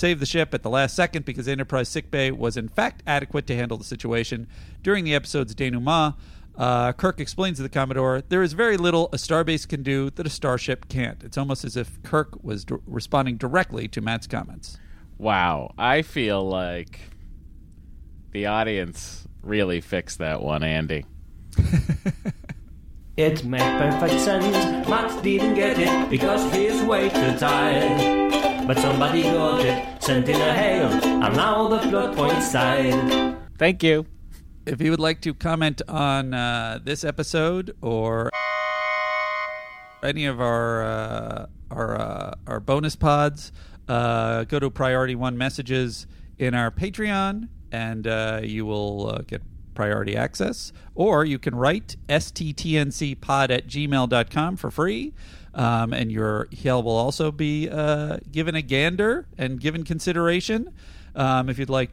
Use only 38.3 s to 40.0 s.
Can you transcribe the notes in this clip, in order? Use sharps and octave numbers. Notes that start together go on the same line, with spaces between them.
D#5 F#5 C6 C#6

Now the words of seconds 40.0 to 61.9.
any of our uh, our uh, our bonus pods, uh, go to Priority One Messages in our Patreon, and uh, you will uh, get priority access. Or you can write sttncpod at gmail.com for free. Um, and your hail will also be uh, given a gander and given consideration. Um, if you'd like